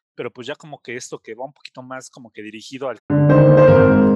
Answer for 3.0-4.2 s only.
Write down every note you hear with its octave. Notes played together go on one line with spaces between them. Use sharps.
D3
D#3 C5
A#3
C5
G#1 A#4
G#2